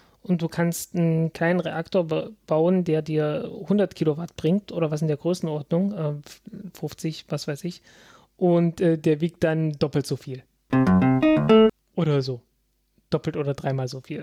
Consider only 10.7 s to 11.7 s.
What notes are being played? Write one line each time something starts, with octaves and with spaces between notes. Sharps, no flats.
C3
F#2
C3
D#4
D2
A3